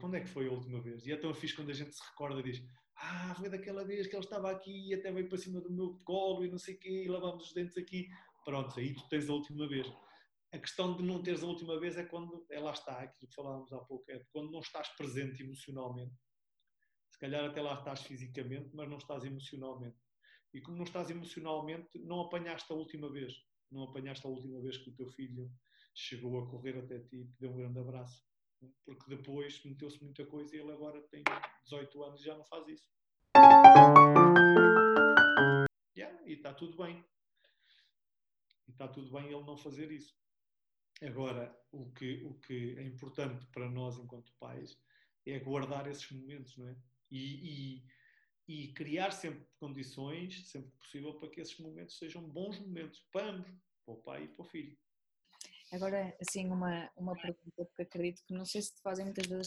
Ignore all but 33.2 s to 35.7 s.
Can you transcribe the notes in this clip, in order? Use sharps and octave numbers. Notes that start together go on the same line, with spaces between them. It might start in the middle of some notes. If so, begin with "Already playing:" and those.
C#4 A5
G#5
A5
G5
D3 G#5
C#6
F3 D6
G6
A3 F6
E6
D4 F6
F#6
C#3 G6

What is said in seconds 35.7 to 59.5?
Yeah, e está tudo bem. E está tudo bem ele não fazer isso. Agora, o que, o que é importante para nós, enquanto pais, é guardar esses momentos, não é? E, e, e, criar sempre condições, sempre que possível, para que esses momentos sejam bons momentos para ambos, para o pai e para o filho. Agora, assim, uma, uma pergunta, porque acredito que não sei se te fazem muitas vezes